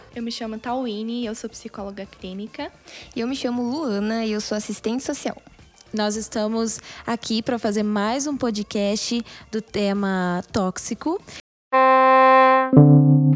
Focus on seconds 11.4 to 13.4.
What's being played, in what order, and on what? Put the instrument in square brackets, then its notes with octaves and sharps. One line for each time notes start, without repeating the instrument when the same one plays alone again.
[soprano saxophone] C4
[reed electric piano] D3 C4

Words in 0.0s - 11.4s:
Eu me chamo Tawine, eu sou psicóloga clínica. E eu me chamo Luana e eu sou assistente social. Nós estamos aqui para fazer mais um podcast do tema tóxico.